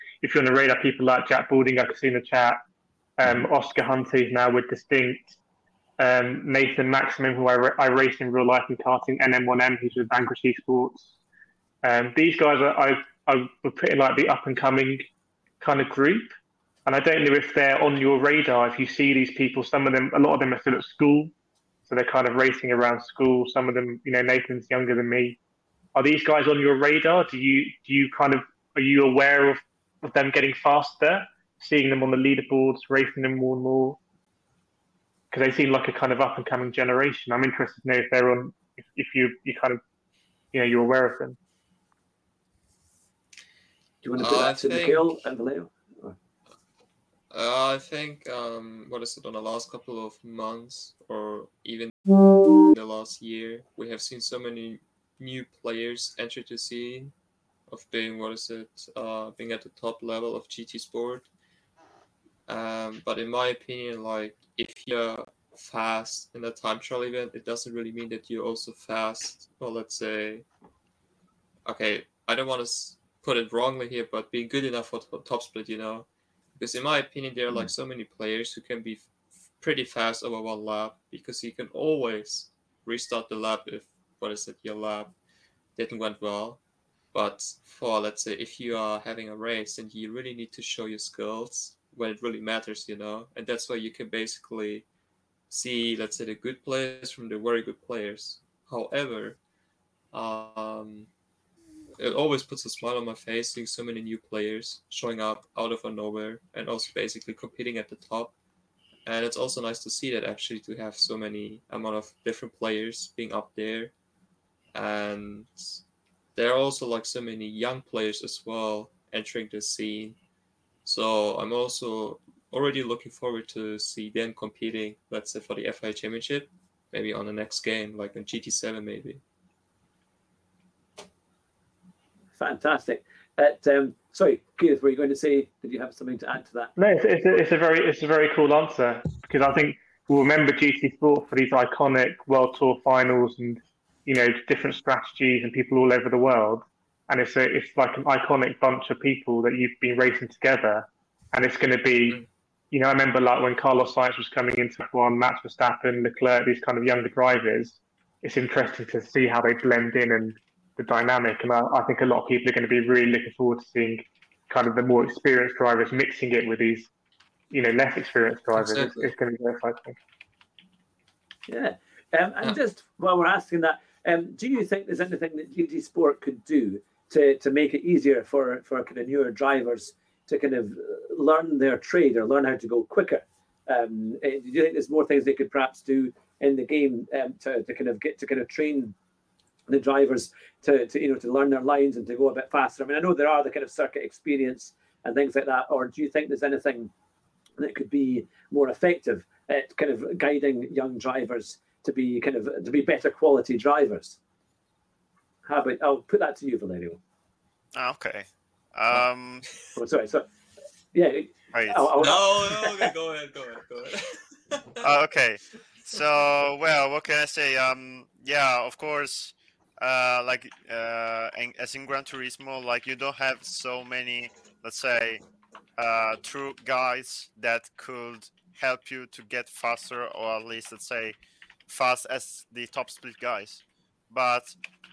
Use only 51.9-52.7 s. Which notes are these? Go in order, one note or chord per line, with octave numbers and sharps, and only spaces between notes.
G3
D#4